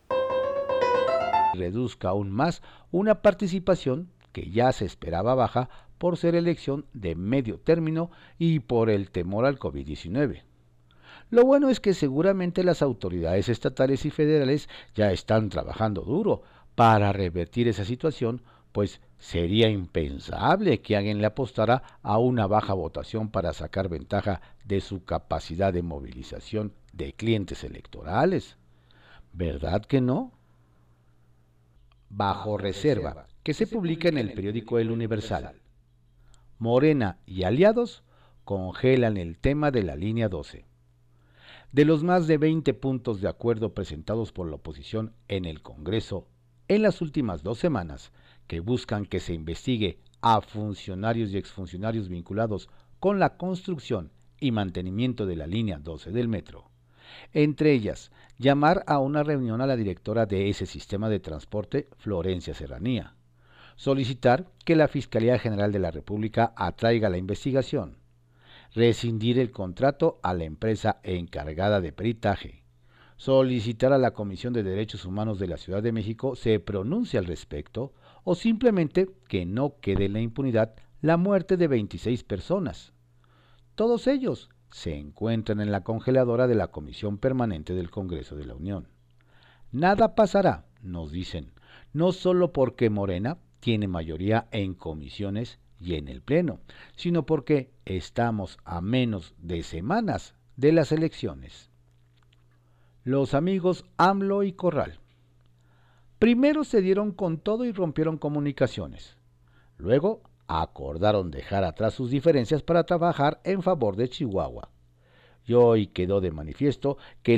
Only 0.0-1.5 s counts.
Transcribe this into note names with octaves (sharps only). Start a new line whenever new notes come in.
C5
C5
C#5
C#5
C5
B4
C5
E5
F5
A5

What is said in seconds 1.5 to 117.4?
reduzca aún más una participación que ya se esperaba baja por ser elección de medio término y por el temor al COVID-19. Lo bueno es que seguramente las autoridades estatales y federales ya están trabajando duro para revertir esa situación pues sería impensable que alguien le apostara a una baja votación para sacar ventaja de su capacidad de movilización de clientes electorales. ¿Verdad que no? Bajo reserva, que se publica en el periódico El Universal. Morena y aliados congelan el tema de la línea 12. De los más de 20 puntos de acuerdo presentados por la oposición en el Congreso en las últimas dos semanas, que buscan que se investigue a funcionarios y exfuncionarios vinculados con la construcción y mantenimiento de la línea 12 del metro. Entre ellas, llamar a una reunión a la directora de ese sistema de transporte, Florencia Serranía. Solicitar que la Fiscalía General de la República atraiga la investigación. Rescindir el contrato a la empresa encargada de peritaje solicitar a la Comisión de Derechos Humanos de la Ciudad de México se pronuncie al respecto o simplemente que no quede en la impunidad la muerte de 26 personas. Todos ellos se encuentran en la congeladora de la Comisión Permanente del Congreso de la Unión. Nada pasará, nos dicen, no solo porque Morena tiene mayoría en comisiones y en el Pleno, sino porque estamos a menos de semanas de las elecciones los amigos AMLO y Corral. Primero se dieron con todo y rompieron comunicaciones. Luego acordaron dejar atrás sus diferencias para trabajar en favor de Chihuahua. Y hoy quedó de manifiesto que